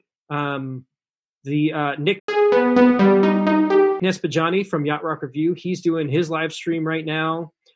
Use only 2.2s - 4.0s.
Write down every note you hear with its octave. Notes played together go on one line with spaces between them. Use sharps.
G#4
B3
B3
G3
D#4
D#4
G4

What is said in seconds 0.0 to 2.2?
Um, the uh, Nick